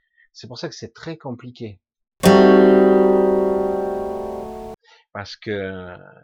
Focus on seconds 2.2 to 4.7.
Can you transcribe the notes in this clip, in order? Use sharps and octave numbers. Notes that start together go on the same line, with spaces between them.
G3 A3 C4 D#4 F#4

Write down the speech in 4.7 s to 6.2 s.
Parce que,